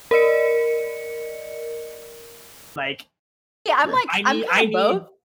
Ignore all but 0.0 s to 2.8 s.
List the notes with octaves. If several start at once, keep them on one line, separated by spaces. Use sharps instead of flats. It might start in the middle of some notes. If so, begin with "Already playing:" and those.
A#4 D5 D#5 C#7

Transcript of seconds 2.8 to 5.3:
Like Yeah, I'm like I I'm need- I of need- both.